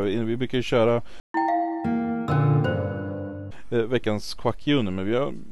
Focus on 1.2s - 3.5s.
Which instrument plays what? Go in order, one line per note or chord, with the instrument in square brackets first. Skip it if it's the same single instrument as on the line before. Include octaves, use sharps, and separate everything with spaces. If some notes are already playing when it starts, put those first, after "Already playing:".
[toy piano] E4 G5
F5
[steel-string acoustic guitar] A#3
[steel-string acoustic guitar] A#2 D3 [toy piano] C#4 A#4 E6
[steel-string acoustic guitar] G2 [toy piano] C5